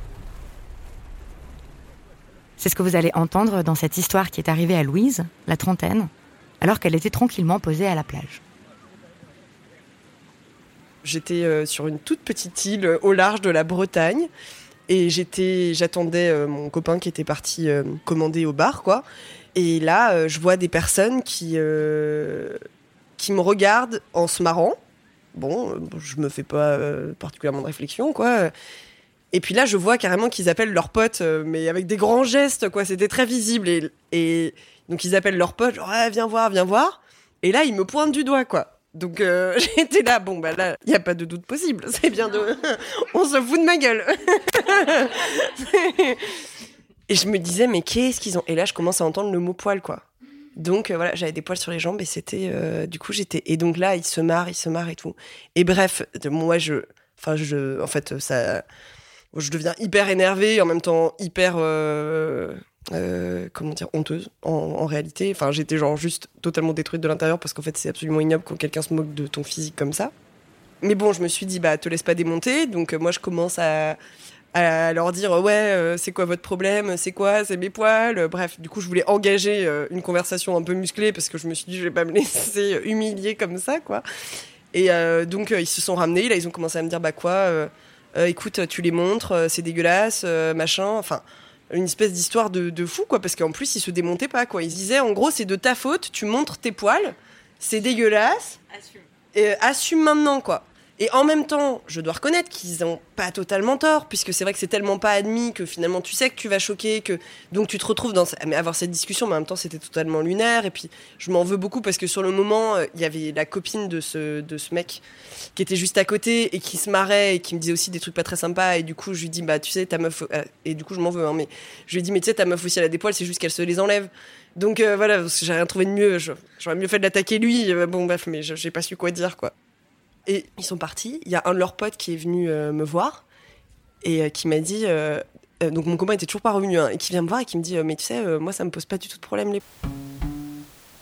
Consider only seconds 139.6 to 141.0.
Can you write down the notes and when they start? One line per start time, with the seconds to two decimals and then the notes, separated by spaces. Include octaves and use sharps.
139.83 C#3
140.22 D3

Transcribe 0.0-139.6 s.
C'est ce que vous allez entendre dans cette histoire qui est arrivée à Louise, la trentaine, alors qu'elle était tranquillement posée à la plage. J'étais euh, sur une toute petite île euh, au large de la Bretagne et j'attendais euh, mon copain qui était parti commander au bar, quoi. Et là, je vois des personnes qui qui me regardent en se marrant. Bon, euh, je me fais pas euh, particulièrement de réflexion, quoi. Et puis là, je vois carrément qu'ils appellent leurs potes, euh, mais avec des grands gestes, quoi. C'était très visible. Et, et, donc, ils appellent leurs potes, genre, viens voir, viens voir. Et là, ils me pointent du doigt, quoi. Donc, j'étais là, bon, bah là, il n'y a pas de doute possible. C'est bien de. On se fout de ma gueule. et je me disais, mais qu'est-ce qu'ils ont? Et là, je commence à entendre le mot poil, quoi. Donc euh, voilà, j'avais des poils sur les jambes et c'était euh, du coup j'étais et donc là il se marre, il se marre et tout. Et bref, moi je enfin je en fait ça je deviens hyper énervée et en même temps hyper euh, comment dire honteuse en, réalité. Enfin j'étais genre juste totalement détruite de l'intérieur parce qu'en fait c'est absolument ignoble quand quelqu'un se moque de ton physique comme ça. Mais bon, je me suis dit bah te laisse pas démonter. Donc moi je commence à à leur dire ouais euh, c'est quoi votre problème c'est quoi c'est mes poils bref du coup je voulais engager euh, une conversation un peu musclée parce que je me suis dit je vais pas me laisser humilier comme ça quoi. Et euh, donc ils se sont ramenés là ils ont commencé à me dire bah quoi écoute tu les montres c'est dégueulasse machin enfin une espèce d'histoire de, de, fou quoi parce qu'en plus ils se démontaient pas quoi. Ils disaient en gros c'est de ta faute tu montres tes poils c'est dégueulasse assume. et assume maintenant quoi et en même temps, je dois reconnaître qu'ils n'ont pas totalement tort, puisque c'est vrai que c'est tellement pas admis que finalement tu sais que tu vas choquer, que donc tu te retrouves dans avoir cette discussion, mais en même temps c'était totalement lunaire. Et puis je m'en veux beaucoup parce que sur le moment, euh, il y avait la copine de ce, de ce mec qui était juste à côté et qui se marrait et qui me disait aussi des trucs pas très sympas. Et du coup, je lui dis, bah tu sais, ta meuf. Euh, et du coup, je m'en veux, hein, mais je lui dis, mais tu sais, ta meuf aussi elle a des poils, c'est juste qu'elle se les enlève. Donc euh, voilà, j'ai rien trouvé de mieux. J'aurais mieux fait de l'attaquer lui. bon, bref, mais j'ai pas su quoi dire, quoi. Et ils sont partis. Il y a un de leurs potes qui est venu euh, me voir et euh, qui m'a dit. Euh, donc mon copain était toujours pas revenu, hein, et qui vient me voir et qui me dit Mais tu sais, moi ça me pose pas du tout de problème les